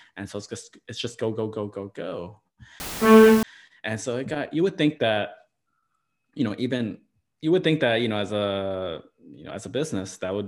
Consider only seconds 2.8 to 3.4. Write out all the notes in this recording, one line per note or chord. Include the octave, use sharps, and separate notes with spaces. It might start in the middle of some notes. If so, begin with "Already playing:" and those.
A3